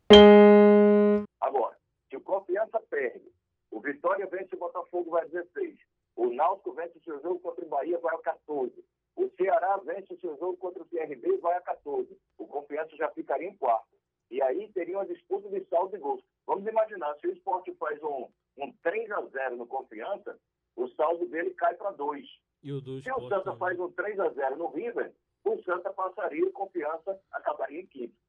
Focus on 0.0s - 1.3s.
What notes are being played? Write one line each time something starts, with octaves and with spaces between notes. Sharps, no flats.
G#3 G7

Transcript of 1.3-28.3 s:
Agora, se o confiança perde, o Vitória vence o Botafogo, vai a 16. O Náutico vence o seu jogo contra o Bahia, vai a 14. O Ceará vence o seu jogo contra o CRB e vai a 14. O Confiança já ficaria em quarto. E aí teria uma disputa de saldo de gols. Vamos imaginar, se o esporte faz um, um 3 a 0 no Confiança, o saldo dele cai para 2. E o do se o Santa faz um 3 a 0 no River, o Santa passaria e o Confiança acabaria em quinto.